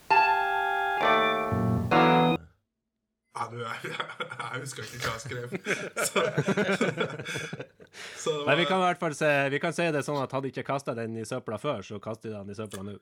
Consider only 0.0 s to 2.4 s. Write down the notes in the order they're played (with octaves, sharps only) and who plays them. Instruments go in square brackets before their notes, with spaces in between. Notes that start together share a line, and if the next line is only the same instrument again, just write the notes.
[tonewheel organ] G4 F5 G#5 [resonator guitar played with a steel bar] A5
[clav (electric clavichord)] D#2 A3 D5 [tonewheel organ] D6
[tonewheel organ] F#2 A#2
[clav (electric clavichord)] D3 F#3 F5 [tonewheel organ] E3 B3 D#6 [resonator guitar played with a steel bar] D4 E4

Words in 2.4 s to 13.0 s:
det? Ja, du, jeg, jeg husker ikke hva jeg skrev. Så, så det Nei, vi kan i hvert fall se, vi kan si det sånn at hadde ikke kasta den i søpla før, så kaster de den i søpla nå.